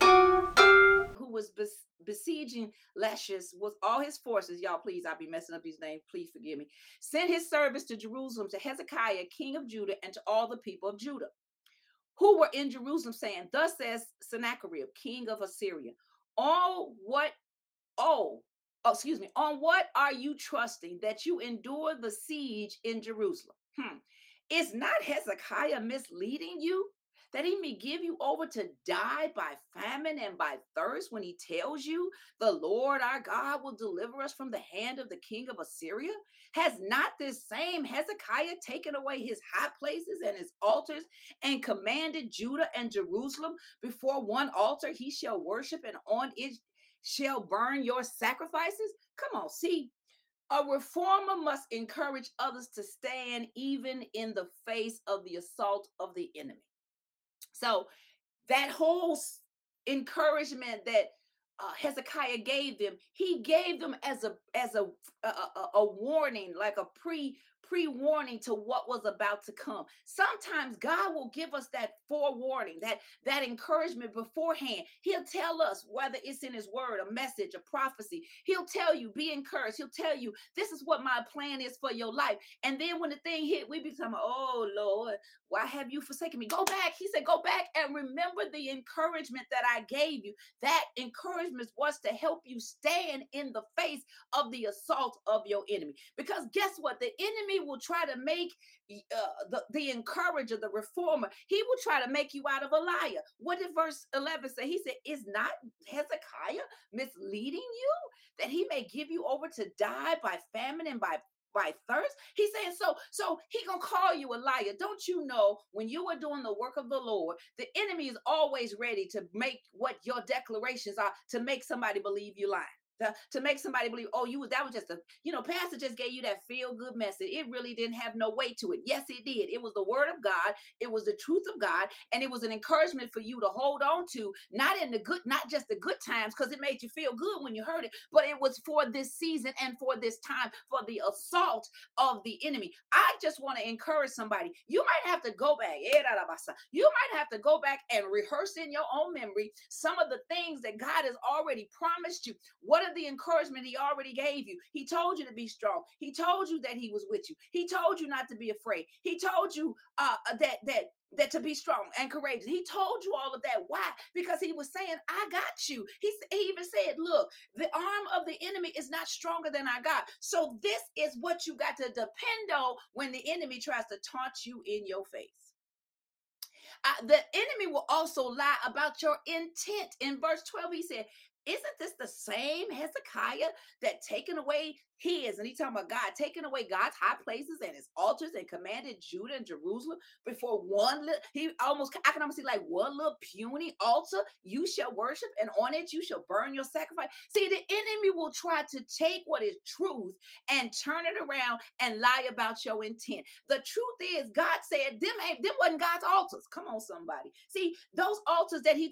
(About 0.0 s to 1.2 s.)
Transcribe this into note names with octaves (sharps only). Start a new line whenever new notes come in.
F4 F#4 G#5 D6
G4 F5 E6 F6